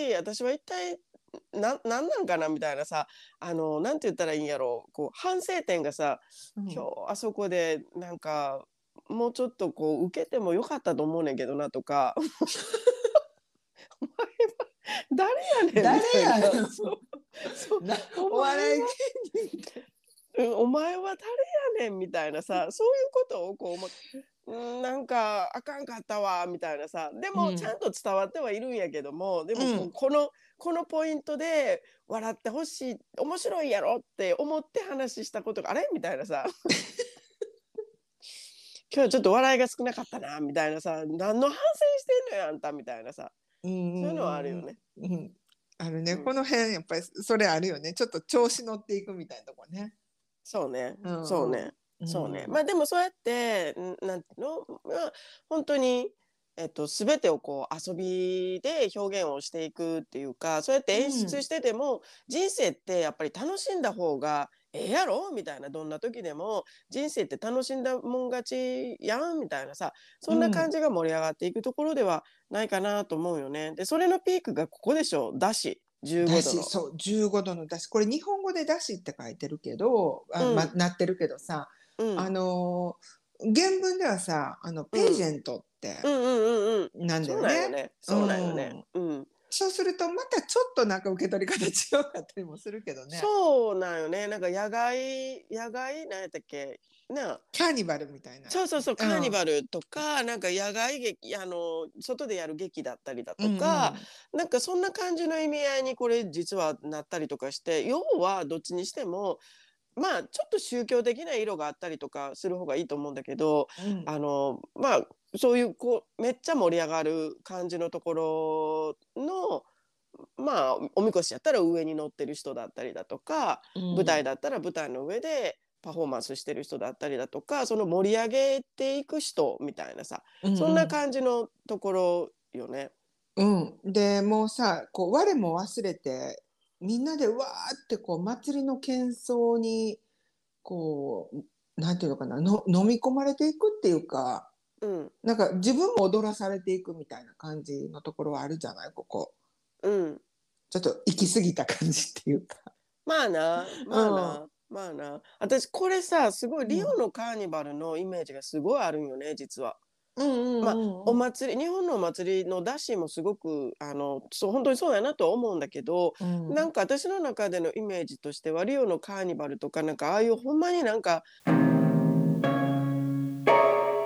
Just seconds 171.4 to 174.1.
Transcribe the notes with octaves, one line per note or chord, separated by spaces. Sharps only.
E2 A2 C3 D#3
C#3 C#4 C#5
G#4 C#5 D5 E5 A#5